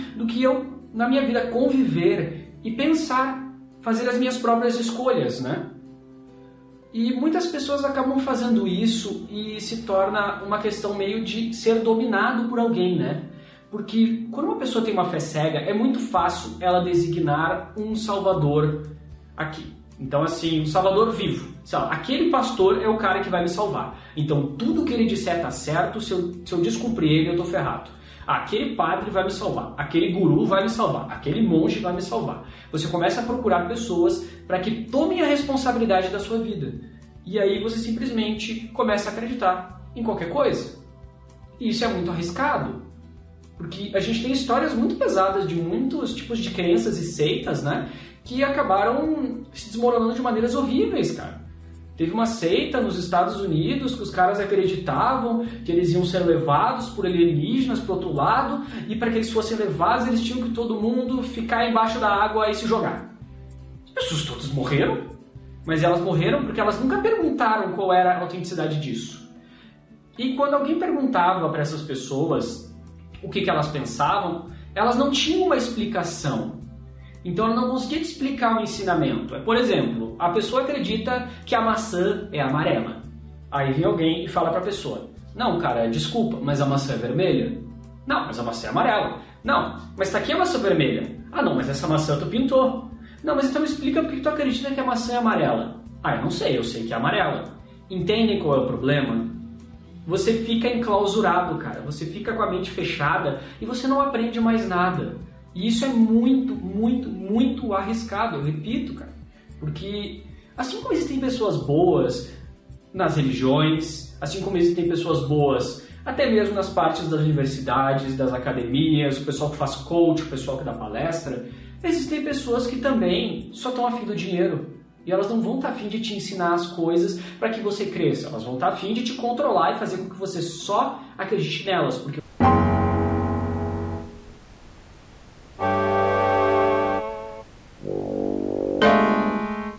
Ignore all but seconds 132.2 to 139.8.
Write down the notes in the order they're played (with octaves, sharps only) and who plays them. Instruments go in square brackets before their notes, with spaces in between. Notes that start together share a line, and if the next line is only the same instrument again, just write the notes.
[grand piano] F#1 E2 G5 C6
[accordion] G2 G4 [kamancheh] A3 C#5
[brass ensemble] G1
[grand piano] G#3 A3 [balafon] A4 D5 F5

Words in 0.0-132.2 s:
do que eu, na minha vida, conviver e pensar, fazer as minhas próprias escolhas, né? E muitas pessoas acabam fazendo isso e se torna uma questão meio de ser dominado por alguém, né? Porque quando uma pessoa tem uma fé cega, é muito fácil ela designar um salvador aqui. Então, assim, um salvador vivo. Lá, aquele pastor é o cara que vai me salvar. Então, tudo que ele disser tá certo, se eu, se eu descumprir ele, eu tô ferrado. Aquele padre vai me salvar, aquele guru vai me salvar, aquele monge vai me salvar. Você começa a procurar pessoas para que tomem a responsabilidade da sua vida. E aí você simplesmente começa a acreditar em qualquer coisa. E isso é muito arriscado, porque a gente tem histórias muito pesadas de muitos tipos de crenças e seitas, né? Que acabaram se desmoronando de maneiras horríveis, cara. Teve uma seita nos Estados Unidos que os caras acreditavam que eles iam ser levados por alienígenas para outro lado e para que eles fossem levados eles tinham que todo mundo ficar embaixo da água e se jogar. As pessoas todas morreram, mas elas morreram porque elas nunca perguntaram qual era a autenticidade disso. E quando alguém perguntava para essas pessoas o que, que elas pensavam, elas não tinham uma explicação. Então ela não conseguia te explicar o ensinamento. Por exemplo, a pessoa acredita que a maçã é amarela. Aí vem alguém e fala para a pessoa: Não, cara, desculpa, mas a maçã é vermelha? Não, mas a maçã é amarela. Não, mas tá aqui a maçã vermelha. Ah, não, mas essa maçã tu pintou. Não, mas então me explica por que tu acredita que a maçã é amarela. Ah, eu não sei, eu sei que é amarela. Entendem qual é o problema? Você fica enclausurado, cara. Você fica com a mente fechada e você não aprende mais nada. E isso é muito, muito, muito arriscado, eu repito, cara. Porque assim como existem pessoas boas nas religiões, assim como existem pessoas boas até mesmo nas partes das universidades, das academias, o pessoal que faz coach, o pessoal que dá palestra, existem pessoas que também só estão afim do dinheiro. E elas não vão estar afim de te ensinar as coisas para que você cresça. Elas vão estar afim de te controlar e fazer com que você só acredite nelas, porque